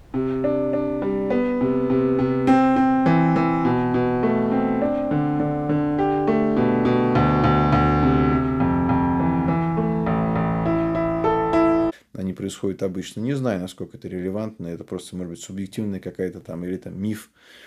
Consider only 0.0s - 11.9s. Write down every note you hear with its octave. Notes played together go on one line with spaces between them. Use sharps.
C3
D4
D4
G3
B3
C3
C3
C3
C4
C4
E3
E3
B2
B2
A3
C4
D4
D3
D3
D3
G4
A3
B2
B2
D2
D2
D2
C3
C3
F2
F2
E3
E3
A3
A1
A1
E4
E4
A4
E4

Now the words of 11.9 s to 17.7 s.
они происходят обычно. Не знаю, насколько это релевантно, это просто, может быть, субъективная какая-то там, или там миф.